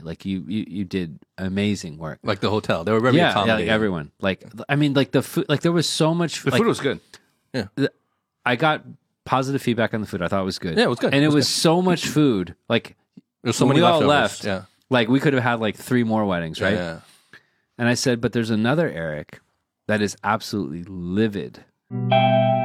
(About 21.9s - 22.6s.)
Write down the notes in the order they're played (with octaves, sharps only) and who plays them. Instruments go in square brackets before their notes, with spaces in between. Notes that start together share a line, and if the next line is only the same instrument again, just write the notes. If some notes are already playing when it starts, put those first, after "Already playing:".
Already playing: [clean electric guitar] B2 G3
E5 G5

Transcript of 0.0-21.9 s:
Like you, you, you did amazing work. like the hotel, they were very yeah, yeah, like everyone. Like, I mean, like the food, like there was so much. the like, food was good. Yeah. I got positive feedback on the food. I thought it was good. Yeah, it was good. And It it was was, so much food. Like There's so when many we all leftovers. left. Yeah, Like we could have had like three more weddings, right? Yeah. And I said, but there's another Aric that is absolutely livid